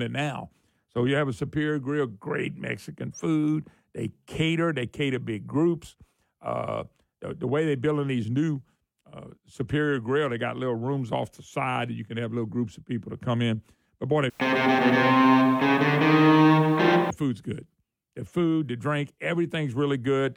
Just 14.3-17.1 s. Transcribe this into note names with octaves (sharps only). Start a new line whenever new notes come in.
C3
C3
C3
B2
C3
C#3
D3
D#3
F3 G3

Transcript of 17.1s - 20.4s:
food's good. The food, the drink, everything's really good.